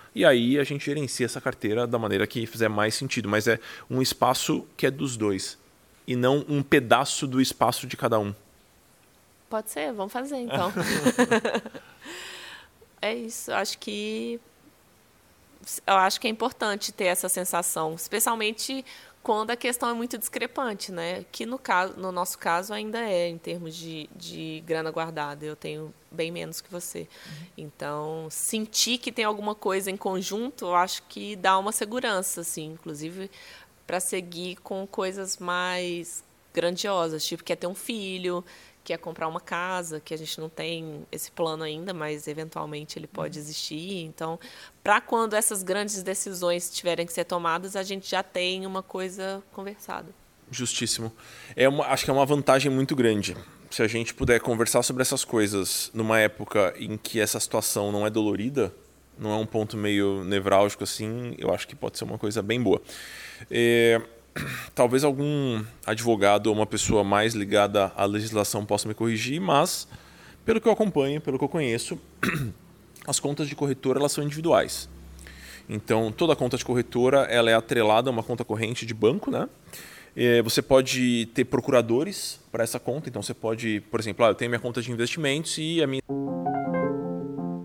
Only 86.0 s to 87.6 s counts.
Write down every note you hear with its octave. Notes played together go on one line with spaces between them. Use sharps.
C#3
F3 C4
C#3 F#5
F5
F3 C4
C5
C#3 A4
F3 C4
C#3
F3 C4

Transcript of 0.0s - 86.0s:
e aí a gente gerencia essa carteira da maneira que fizer mais sentido, mas é um espaço que é dos dois e não um pedaço do espaço de cada um. Pode ser, vamos fazer então. é isso, acho que eu acho que é importante ter essa sensação, especialmente quando a questão é muito discrepante, né? Que no caso, no nosso caso ainda é em termos de, de grana guardada. Eu tenho bem menos que você. Então, sentir que tem alguma coisa em conjunto, eu acho que dá uma segurança, assim, inclusive para seguir com coisas mais grandiosas, tipo quer ter um filho, que é comprar uma casa, que a gente não tem esse plano ainda, mas eventualmente ele pode existir. Então, para quando essas grandes decisões tiverem que ser tomadas, a gente já tem uma coisa conversada. Justíssimo. É uma, acho que é uma vantagem muito grande. Se a gente puder conversar sobre essas coisas numa época em que essa situação não é dolorida, não é um ponto meio nevrálgico assim, eu acho que pode ser uma coisa bem boa. É, talvez algum advogado ou uma pessoa mais ligada à legislação possa me corrigir, mas pelo que eu acompanho, pelo que eu conheço, as contas de corretora elas são individuais. Então, toda conta de corretora ela é atrelada a uma conta corrente de banco, né? E você pode ter procuradores para essa conta. Então, você pode, por exemplo, ah, eu tenho minha conta de investimentos e a minha